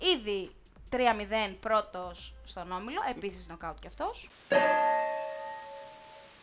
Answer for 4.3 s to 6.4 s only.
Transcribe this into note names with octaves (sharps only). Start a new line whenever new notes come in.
C#5 D#5 A5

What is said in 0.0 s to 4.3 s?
Ήδη 3-0 πρώτος στον Όμιλο, επίσης νοκάουτ κι αυτός.